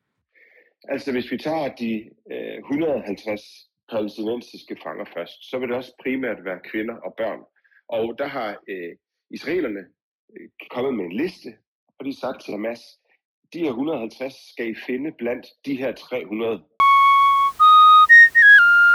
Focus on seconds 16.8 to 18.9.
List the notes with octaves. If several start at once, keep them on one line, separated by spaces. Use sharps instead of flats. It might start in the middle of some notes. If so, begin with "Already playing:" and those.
Already playing: C#6
D#6
A#6
A#6
G#6
F6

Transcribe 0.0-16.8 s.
Altså hvis vi tager de øh, 150 palæstinensiske fanger først, så vil det også primært være kvinder og børn. Og der har øh, israelerne Øh, kommet med en liste, og de har sagt til Hamas, de her 150 skal I finde blandt de her 300